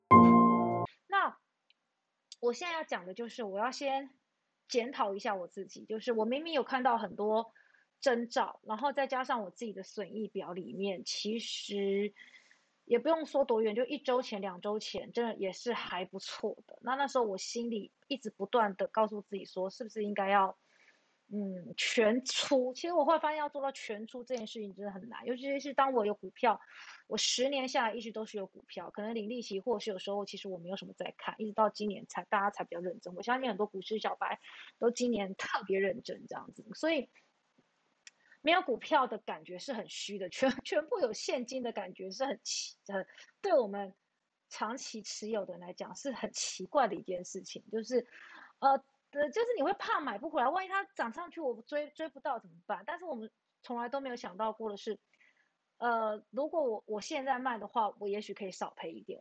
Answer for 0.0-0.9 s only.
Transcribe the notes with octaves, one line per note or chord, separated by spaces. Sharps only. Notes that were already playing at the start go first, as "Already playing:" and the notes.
A#1 A#2 F3 A#3 C6